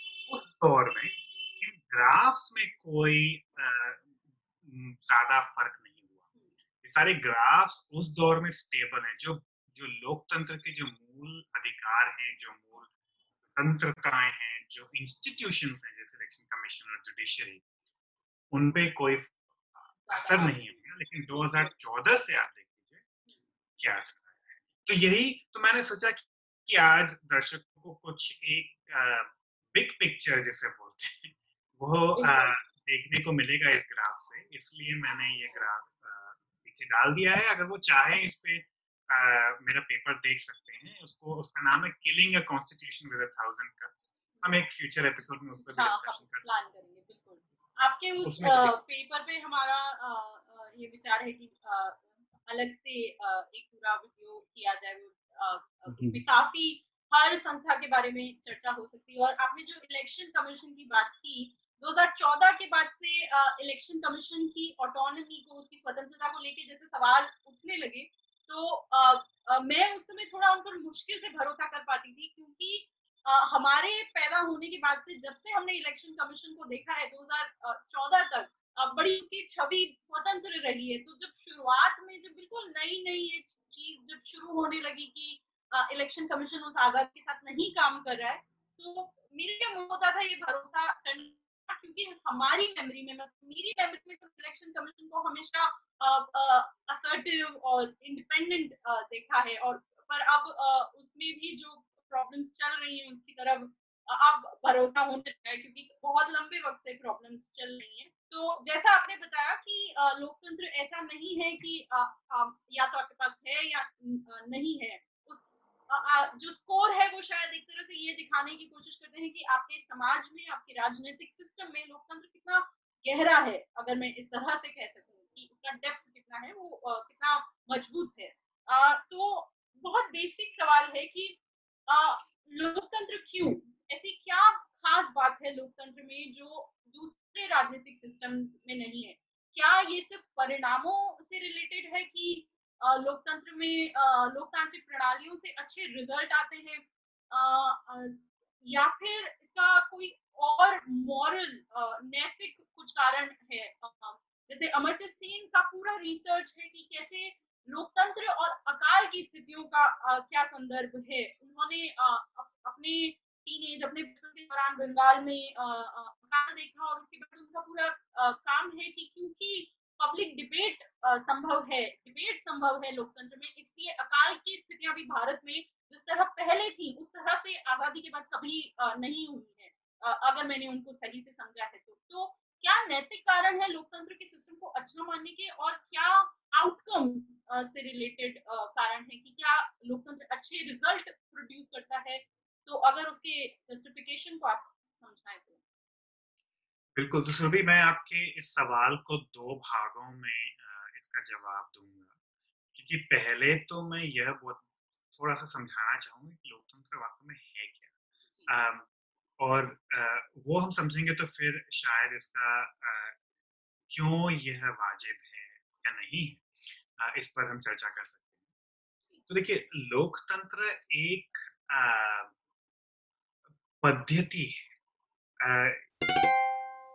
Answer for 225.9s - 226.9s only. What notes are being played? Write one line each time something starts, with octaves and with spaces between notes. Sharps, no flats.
F5
F#5
G5
C5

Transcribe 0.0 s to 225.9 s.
उस दौर में इन ग्राफ्स में कोई ज़्यादा फ़र्क नहीं हुआ ये सारे ग्राफ्स उस दौर में स्टेबल हैं जो जो लोकतंत्र के जो मूल अधिकार हैं जो मूल तंत्रताएँ हैं जो इंस्टीट्यूशन हैं जैसे इलेक्शन कमीशन और जुडिशरी उन पे कोई असर नहीं है लेकिन 2014 से आप देख लीजिए क्या असर है। तो यही तो मैंने सोचा कि आज दर्शकों को कुछ एक बिग पिक्चर जैसे बोलते हैं वो आ, देखने को मिलेगा इस ग्राफ से। इसलिए मैंने ये ग्राफ पीछे डाल दिया है। अगर वो चाहे इस पे आ, मेरा पेपर देख सकते हैं। उसको उसका नाम है killing a constitution with a thousand cuts हम एक फ्यूचर एपिसोड में उस पर हाँ, डिस्कशन कर सकते हैं। बिल्कुल। आपके उस पेपर पे हमारा ये विचार है कि अलग से एक पूरा वीडियो किया जाए उसमें काफ़ी हर संस्था के बारे में चर्चा हो सकती है। और आपने जो इलेक्शन कमीशन की बात की 2014 के बाद से इलेक्शन कमीशन की ऑटोनॉमी को उसकी स्वतंत्रता को लेके जैसे सवाल उठने लगे तो आ, आ, मैं उस समय थोड़ा उन पर मुश्किल से भरोसा कर पाती थी क्योंकि हमारे पैदा होने के बाद से जब से हमने इलेक्शन कमीशन को देखा है 2014 तक बड़ी उसकी छवि स्वतंत्र रही है। तो जब शुरुआत में जब बिल्कुल नई नई ये चीज़ जब शुरू होने लगी कि इलेक्शन कमीशन उस आज़ाद के साथ नहीं काम कर रहा है तो मेरे क्या होता था ये भरोसा करना, क्योंकि हमारी मेमोरी में मेरी मेमोरी में तो इलेक्शन कमीशन को हमेशा असर्टिव और इंडिपेंडेंट देखा है। और पर अब उसमें भी जो प्रॉब्लम्स चल रही हैं उसकी तरफ़ अब भरोसा होने लगा है क्योंकि बहुत लंबे वक्त से प्रॉब्लम्स चल रही हैं। तो जैसा आपने बताया कि लोकतंत्र ऐसा नहीं है कि आ, आ, या तो आपके पास है या नहीं है। उस आ, जो स्कोर है वो शायद एक तरह से ये दिखाने की कोशिश करते हैं कि आपके समाज में आपके राजनीतिक सिस्टम में लोकतंत्र कितना गहरा है अगर मैं इस तरह से कह सकूँ कि उसका डेप्थ कितना है वो कितना मज़बूत है। तो बहुत बेसिक सवाल है कि लोकतंत्र क्यों? ऐसी क्या खास बात है लोकतंत्र में जो दूसरे राजनीतिक सिस्टम्स में नहीं है? क्या ये सिर्फ़ परिणामों से रिलेटेड है कि लोकतंत्र में लोकतांत्रिक प्रणालियों से अच्छे रिज़ल्ट आते हैं? या फिर इसका कोई और मॉरल नैतिक कुछ कारण है? जैसे अमर्त्य सेन का पूरा रिसर्च है कि कैसे लोकतंत्र और अकाल की स्थितियों का आ, क्या संदर्भ है? उन्होंने अपने टीनेज अपने बचपन के दौरान बंगाल में अकाल देखा और उसके बाद उनका पूरा काम है कि क्योंकि पब्लिक डिबेट संभव है डिबेट संभव है लोकतंत्र में इसलिए अकाल की स्थितियाँ भी भारत में जिस तरह पहले थी उस तरह से आज़ादी के बाद कभी नहीं हुई है। अगर मैंने उनको सही से समझा है तो तो क्या नैतिक कारण है लोकतंत्र के सिस्टम को अच्छा मानने के और क्या आउटकम से रिलेटेड कारण है कि क्या लोकतंत्र अच्छे रिज़ल्ट प्रोड्यूस करता है? तो अगर उसके जस्टिफिकेशन को आप समझाएँ तो। बिल्कुल तो सुरभि मैं आपके इस सवाल को दो भागों में इसका जवाब दूँगा। क्योंकि पहले तो मैं यह बहुत थोड़ा सा समझाना चाहूँगा कि लोकतंत्र वास्तव में है क्या। और आ, वो हम समझेंगे तो फिर शायद इसका आ, क्यों यह वाजिब है या नहीं है? इस पर हम चर्चा कर सकते हैं। तो देखिए लोकतंत्र एक पद्धति है।